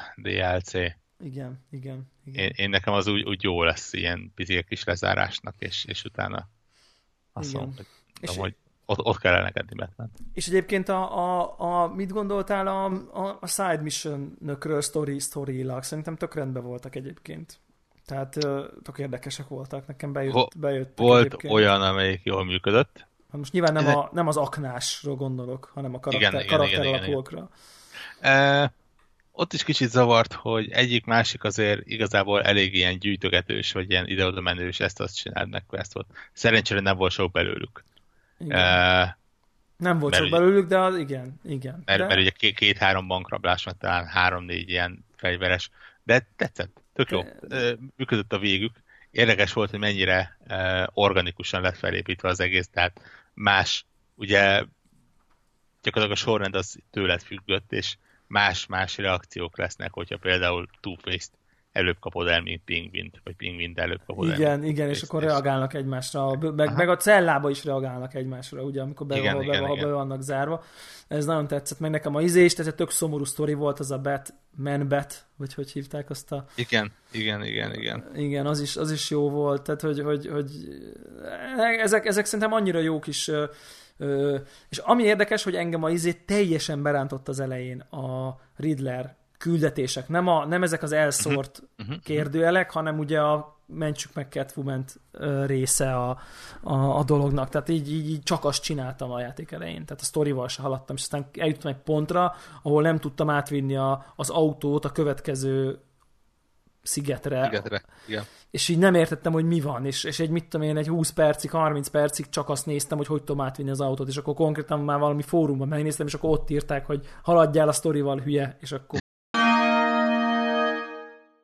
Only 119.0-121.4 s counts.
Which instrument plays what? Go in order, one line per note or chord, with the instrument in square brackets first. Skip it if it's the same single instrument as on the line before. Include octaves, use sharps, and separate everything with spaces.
[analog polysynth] A#3 D#4 D#5 G#5